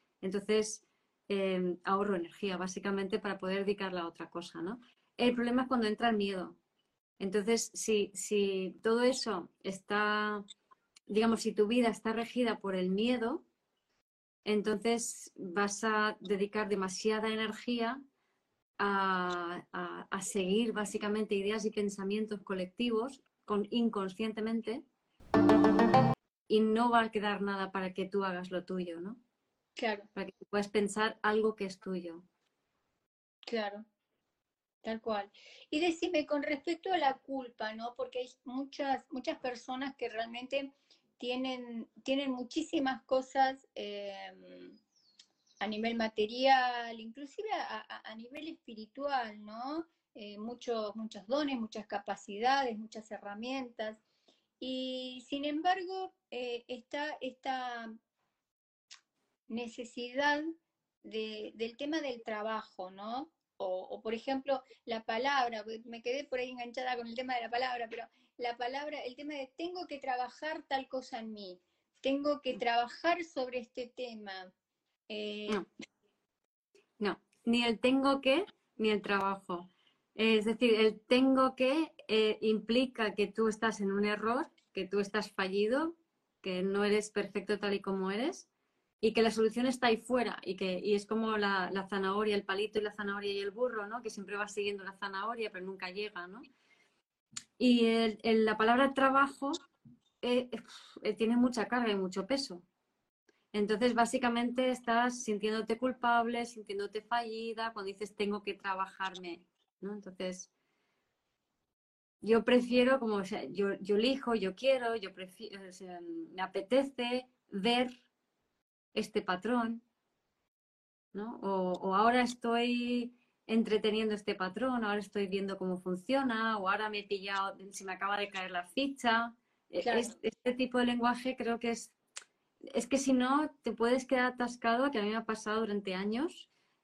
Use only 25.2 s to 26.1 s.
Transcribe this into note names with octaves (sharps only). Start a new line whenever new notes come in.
A2 G3 A3 D4 F4
A3
A3
A#3
C3 E3 A#3 C4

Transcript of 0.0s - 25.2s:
entonces eh, ahorro energía, básicamente, para poder dedicarla a otra cosa, ¿no? El problema es cuando entra el miedo. Entonces, si, si todo eso está, digamos, si tu vida está regida por el miedo, entonces vas a dedicar demasiada energía a, seguir básicamente ideas y pensamientos colectivos con, inconscientemente